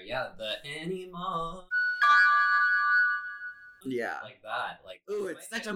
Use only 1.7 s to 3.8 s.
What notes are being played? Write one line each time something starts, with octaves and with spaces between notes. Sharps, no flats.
F#6
D6 G#6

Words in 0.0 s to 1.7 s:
Yeah, the anymore.